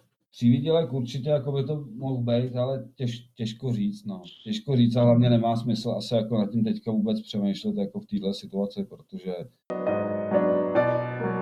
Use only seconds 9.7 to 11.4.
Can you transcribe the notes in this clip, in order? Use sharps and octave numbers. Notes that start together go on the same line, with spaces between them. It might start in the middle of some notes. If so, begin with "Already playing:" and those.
Already playing: F#3 B3 D4 D#5
G#2 D#5
F#3 B3 D4
B2 D5
F#3 A#3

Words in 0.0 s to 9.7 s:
Přivídělek určitě jako by to mohl být, ale těž, těžko říct, no. Těžko říct a hlavně nemá smysl asi jako nad tím teďka vůbec přemýšlet jako v této situaci, protože